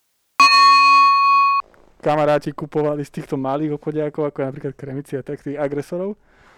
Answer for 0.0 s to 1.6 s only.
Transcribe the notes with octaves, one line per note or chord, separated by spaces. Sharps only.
C#6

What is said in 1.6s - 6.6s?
kamaráti kupovali z týchto malých obchodiakov, ako napríklad kremici a tak, tých agresorov,